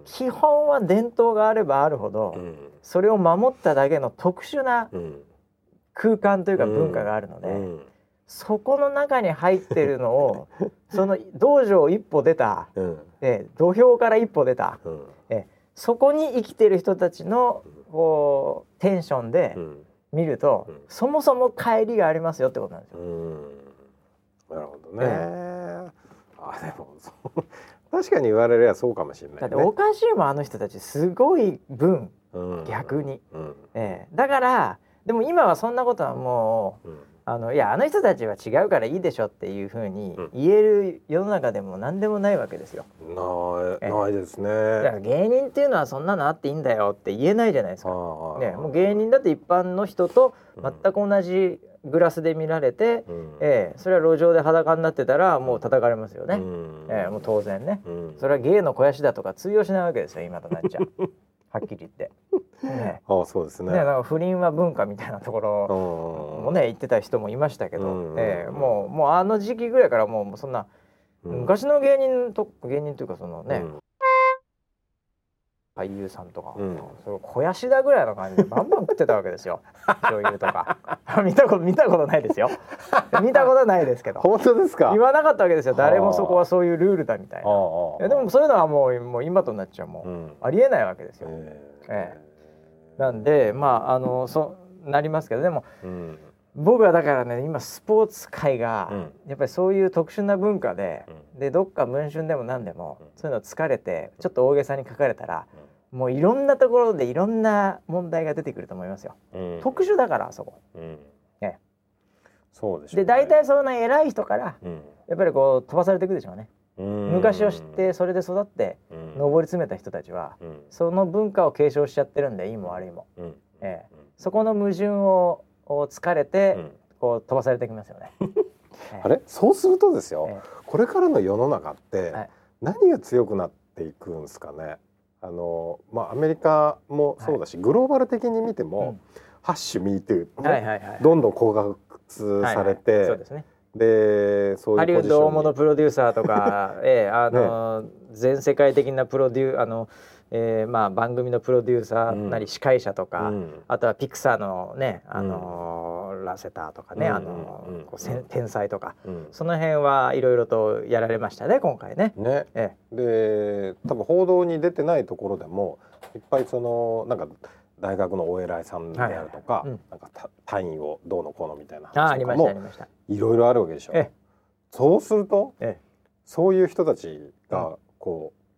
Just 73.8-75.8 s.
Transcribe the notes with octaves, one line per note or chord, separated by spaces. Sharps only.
C5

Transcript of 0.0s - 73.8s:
基本は伝統があればあるほど、うん。それを守っただけの特殊なうん。空間というか文化があるので、うん。そこの中に入ってるのをその道場を一歩出た、うん。え土俵から一歩出た、うん。えそこに生きてる人たちのこうテンションでうん。見ると、うん。そもそも帰りがありますよってことなんですよ。うん。なるほどね、あでもそう。確かに言われりゃそうかもしれない、ね、だっておかしいもんあの人たちすごい分うん。逆に、うん。ええだからでも今はそんなことはもううんあのいやあの人たちは違うからいいでしょっていうふうにうん。言える世の中でも何でもないわけですよ。えないないですね。だから芸人っていうのはそんなのあっていいんだよって言えないじゃないですか。ね、もう芸人だって一般の人と全く同じグラスで見られて、うん。ええそれは路上で裸になってたらもう叩かれますよね。うん。ええもう当然ね。うん。それは芸の肥やしだとか通用しないわけですよ今となっちゃはっきり言って。ね。ああそうですね。ね、なんか不倫は文化みたいなところうん。もね言ってた人もいましたけど、うん。ええもうもうあの時期ぐらいからもうもうそんな、うん。昔の芸人と芸人というかそのね、うん。